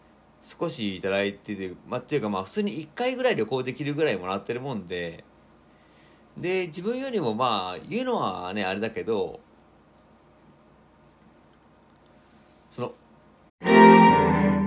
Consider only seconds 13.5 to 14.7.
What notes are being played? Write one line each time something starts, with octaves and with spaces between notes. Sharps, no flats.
F3 A3 C4 G4 A#4
E2 D3 G3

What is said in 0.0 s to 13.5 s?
少しいただいてて、まあ、っていうかまあ普通に1回ぐらい旅行できるぐらいもらってるもんで、で、自分よりもまあ、言うのはね、あれだけど、その、